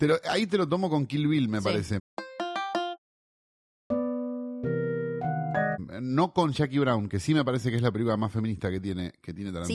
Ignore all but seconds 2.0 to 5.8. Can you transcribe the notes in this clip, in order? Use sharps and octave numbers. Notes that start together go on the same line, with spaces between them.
C5
F4
G4
F4
B3 D5
C3 E3 A#4
D#3 F5 F#5
G#3 D5 D#5 F#5 G#6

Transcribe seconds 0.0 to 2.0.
Te lo- ahí te lo tomo con Kill Bill, me Sí. parece.